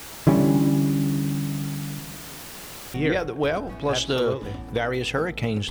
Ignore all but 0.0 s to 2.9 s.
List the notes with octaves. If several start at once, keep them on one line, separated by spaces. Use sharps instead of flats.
D3 E3 G3 C#4